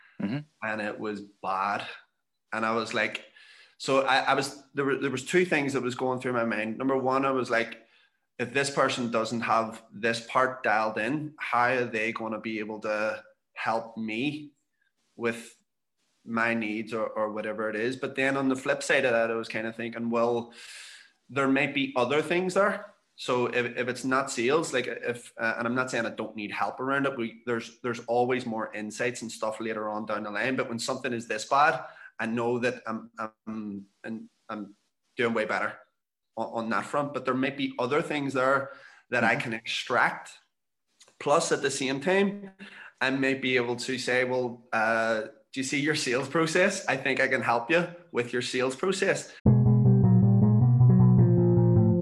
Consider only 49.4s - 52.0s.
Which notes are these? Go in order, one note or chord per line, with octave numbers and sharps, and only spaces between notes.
B2 G#3
B2 G#3
B2 G3
A#2 F#3
A#2 G3
A#2 G#3
B2 A#3
B2
F#3
B2
A#2 F3
A#2
A#2
A2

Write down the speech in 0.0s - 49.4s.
Mm-hmm. And it was bad. And I was like, so I, I was there were there was two things that was going through my mind. Number one, I was like, if this person doesn't have this part dialed in, how are they going to be able to help me with my needs or, or whatever it is? But then on the flip side of that, I was kind of thinking, well, there might be other things there So if, if it's not sales, like if, uh, and I'm not saying I don't need help around it, we, there's, there's always more insights and stuff later on down the line. But when something is this bad, I know that I'm, I'm, and I'm doing way better on, on, that front. But there might be other things there that I mm-hmm. can extract. Plus, at the same time, I may be able to say, well, uh, do you see your sales process? I think I can help you with your sales process.